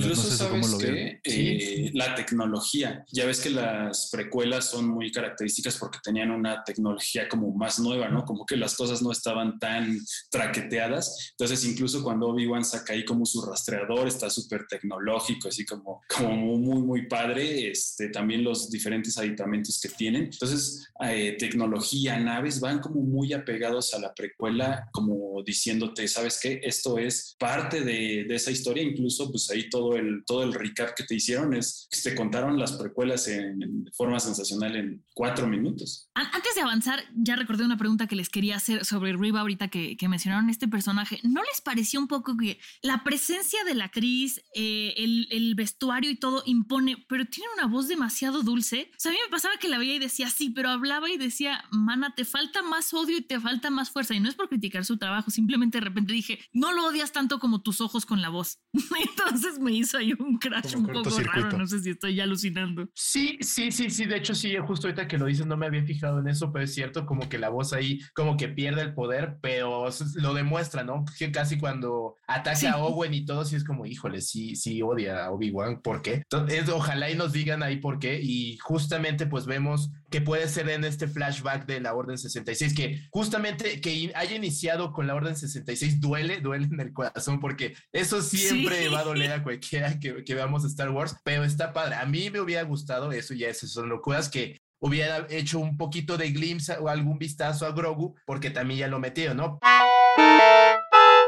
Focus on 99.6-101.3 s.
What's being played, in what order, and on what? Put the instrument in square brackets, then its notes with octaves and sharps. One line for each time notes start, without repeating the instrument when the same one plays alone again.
[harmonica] B3 B4 C#6
[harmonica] B4 [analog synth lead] F#5
[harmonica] A3 A4 A#4 [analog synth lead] D#4
[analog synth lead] E5
[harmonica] G#4 A5 E6 [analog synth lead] B4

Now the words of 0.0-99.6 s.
Incluso no sé sabes cómo lo que eh, la tecnología, ya ves que las precuelas son muy características porque tenían una tecnología como más nueva, ¿no? Como que las cosas no estaban tan traqueteadas. Entonces, incluso cuando Obi-Wan saca ahí como su rastreador, está súper tecnológico, así como, como muy, muy padre. Este, también los diferentes aditamentos que tienen. Entonces, eh, tecnología, naves van como muy apegados a la precuela, como diciéndote, ¿sabes qué? Esto es parte de, de esa historia. Incluso, pues ahí todo el, todo el recap que te hicieron es que te contaron las precuelas en, forma sensacional en cuatro minutos. Antes de avanzar, ya recordé una pregunta que les quería hacer sobre Riva ahorita que, que mencionaron este personaje. ¿No les pareció un poco que la presencia de la actriz, eh, el, el, vestuario y todo impone, pero tiene una voz demasiado dulce? O a mí me pasaba que la veía y decía sí, pero hablaba y decía, mana, te falta más odio y te falta más fuerza. Y no es por criticar su trabajo, simplemente de repente dije, no lo odias tanto como tus ojos con la voz. Entonces me hizo ahí un crash un poco raro. No sé si estoy alucinando. Sí, sí, sí, sí. De hecho, sí, justo ahorita que lo dices, no me había fijado en eso, pero es cierto, como que la voz ahí, como que pierde el poder, pero lo demuestra, ¿no? Que casi cuando ataca sí. a Owen y todo, sí es como, híjole, sí, sí odia a Obi-Wan. ¿Por qué? Entonces, ojalá y nos digan ahí por qué. Y justamente, pues vemos que puede ser en este flashback de la Orden 66, que justamente que haya iniciado con la Orden 66 duele, duele en el corazón, porque eso siempre sí. va a doler a cualquiera que, que, veamos Star Wars, pero está padre. A mí me hubiera gustado eso, ya esas son locuras que hubiera hecho un poquito de glimpse o algún vistazo a Grogu, porque también ya lo metió, ¿no?